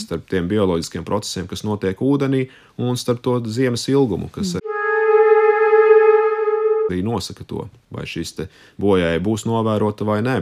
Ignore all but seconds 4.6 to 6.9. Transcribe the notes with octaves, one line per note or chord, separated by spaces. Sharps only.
G#4 A4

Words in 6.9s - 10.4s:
arī nosaka to, vai šīs bojājai būs novērota vai nē.